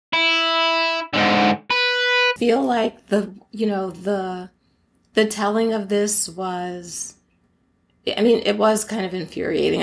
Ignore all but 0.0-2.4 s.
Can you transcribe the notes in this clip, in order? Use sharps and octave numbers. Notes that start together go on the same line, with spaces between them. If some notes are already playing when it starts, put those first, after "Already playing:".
E4
G#2 D3
B4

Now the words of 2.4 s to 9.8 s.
feel like the, you know, the the telling of this was I mean, it was kind of infuriating.